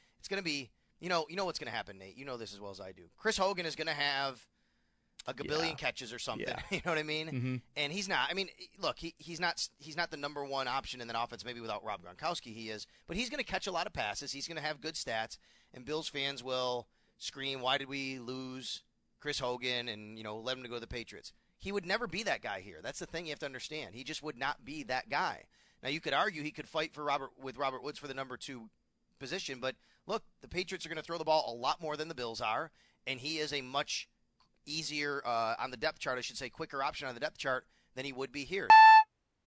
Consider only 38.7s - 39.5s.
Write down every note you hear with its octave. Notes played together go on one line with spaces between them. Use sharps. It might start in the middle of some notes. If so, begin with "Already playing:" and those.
Already playing: A5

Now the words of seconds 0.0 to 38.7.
it's going to be, you know, you know what's going to happen, Nate. You know this as well as I do. Chris Hogan is going to have a gabillion yeah. catches or something. Yeah. You know what I mean? Mm-hmm. And he's not. I mean, look, he, he's not. He's not the number one option in that offense. Maybe without Rob Gronkowski, he is. But he's going to catch a lot of passes. He's going to have good stats, and Bills fans will scream, "Why did we lose Chris Hogan?" And you know, let him to go to the Patriots. He would never be that guy here. That's the thing you have to understand. He just would not be that guy. Now you could argue he could fight for Robert with Robert Woods for the number two position, but look, the Patriots are going to throw the ball a lot more than the Bills are, and he is a much easier uh, on the depth chart, I should say, quicker option on the depth chart than he would be here.